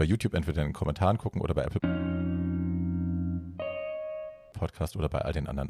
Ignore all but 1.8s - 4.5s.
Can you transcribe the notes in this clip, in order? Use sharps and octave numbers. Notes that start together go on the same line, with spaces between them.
F2 C#4 D#4
C#5 D#5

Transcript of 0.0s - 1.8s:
bei YouTube entweder in den Kommentaren gucken oder bei Apple